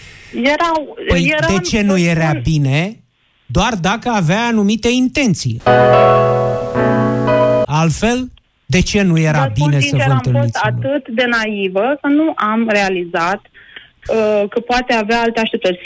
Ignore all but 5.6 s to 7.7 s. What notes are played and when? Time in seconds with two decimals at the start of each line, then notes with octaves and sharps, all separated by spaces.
5.66 B2 G#3 B3 D#5 F#5
5.93 C#5 E5
6.75 B2 A3 C#4
7.27 B4 D#5